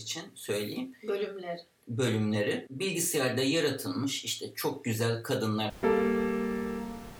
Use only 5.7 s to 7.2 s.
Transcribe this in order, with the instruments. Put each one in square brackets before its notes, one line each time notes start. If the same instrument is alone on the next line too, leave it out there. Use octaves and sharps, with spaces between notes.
[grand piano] G3 A#3 A4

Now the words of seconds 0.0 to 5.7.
için söyleyeyim Bölümler. bölümleri bilgisayarda yaratılmış işte çok güzel kadınlar